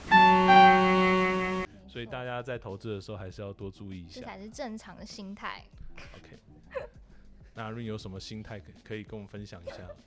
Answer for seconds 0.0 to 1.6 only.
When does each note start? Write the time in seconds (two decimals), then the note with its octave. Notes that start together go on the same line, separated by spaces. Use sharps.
0.12 F#3 A5
0.48 G5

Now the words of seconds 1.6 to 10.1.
所以大家在投资的时候还是要多注意一下，这才是正常的心态。OK。那阿润有什么心态可可以跟我们分享一下？